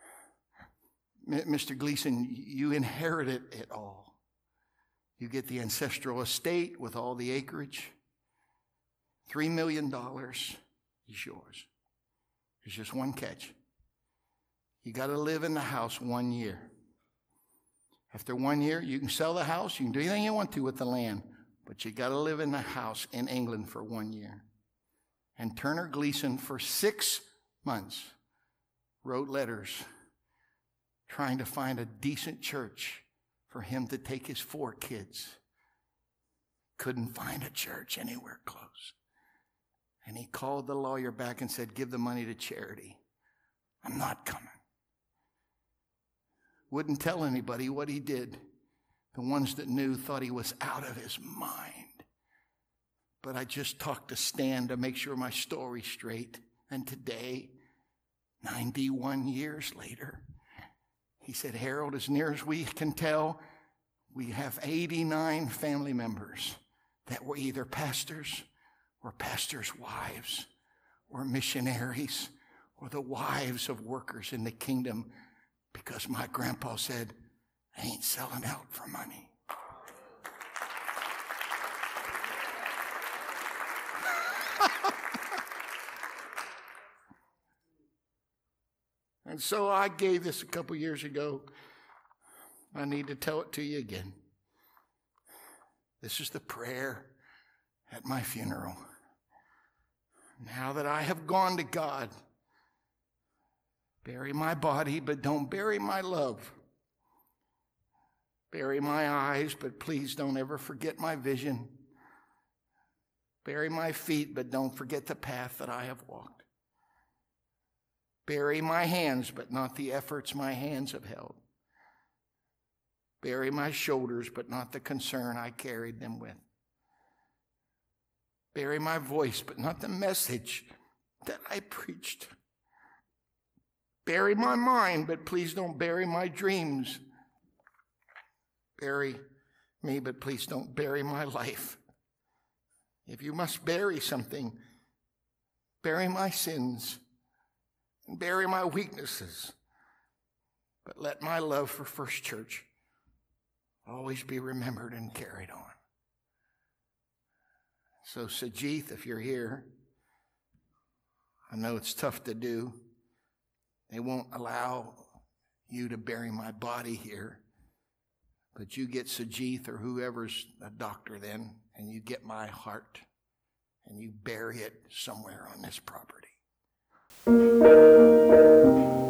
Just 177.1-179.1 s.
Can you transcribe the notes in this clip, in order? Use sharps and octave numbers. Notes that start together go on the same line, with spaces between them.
A#3
D#4 A#4
A#3
D#4 A#4
C3